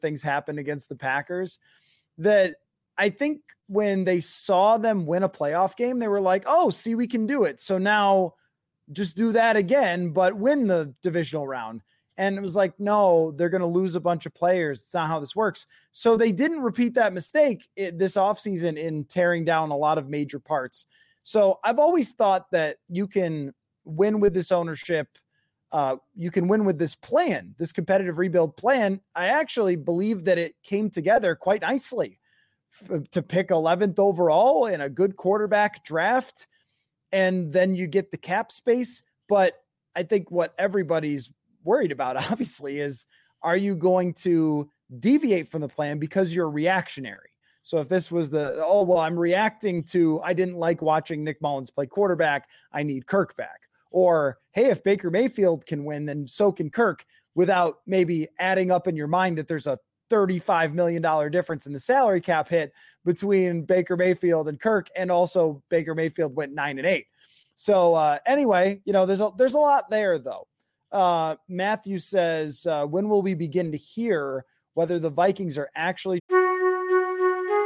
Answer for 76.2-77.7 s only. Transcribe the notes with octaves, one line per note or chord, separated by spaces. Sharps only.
F#4
F#4
F#4
F#4
G#4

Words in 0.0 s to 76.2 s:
things happen against the Packers. That I think when they saw them win a playoff game, they were like, oh, see, we can do it. So now just do that again, but win the divisional round. And it was like, no, they're going to lose a bunch of players. It's not how this works. So they didn't repeat that mistake this offseason in tearing down a lot of major parts. So I've always thought that you can win with this ownership. Uh, you can win with this plan, this competitive rebuild plan. I actually believe that it came together quite nicely f- to pick 11th overall in a good quarterback draft. And then you get the cap space. But I think what everybody's worried about, obviously, is are you going to deviate from the plan because you're reactionary? So if this was the, oh, well, I'm reacting to, I didn't like watching Nick Mullens play quarterback, I need Kirk back. Or, hey, if Baker Mayfield can win, then so can Kirk without maybe adding up in your mind that there's a $35 million difference in the salary cap hit between Baker Mayfield and Kirk. And also Baker Mayfield went nine and eight. So uh, anyway, you know, there's a, there's a lot there though. Uh, Matthew says, uh, when will we begin to hear whether the Vikings are actually